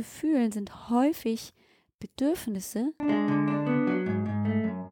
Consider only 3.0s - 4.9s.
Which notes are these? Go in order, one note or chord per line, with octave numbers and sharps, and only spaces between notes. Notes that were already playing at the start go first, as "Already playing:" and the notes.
Already playing: D4
G#3
D3
D4
B3
F#3
G#2
G#2
A3
F#2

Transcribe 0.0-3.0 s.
Gefühlen sind häufig Bedürfnisse,